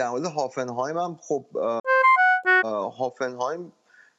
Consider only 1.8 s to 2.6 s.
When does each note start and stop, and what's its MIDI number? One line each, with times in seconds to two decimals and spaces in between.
1.87 2.01 72
2.04 2.15 84
2.17 2.35 78
2.46 2.60 66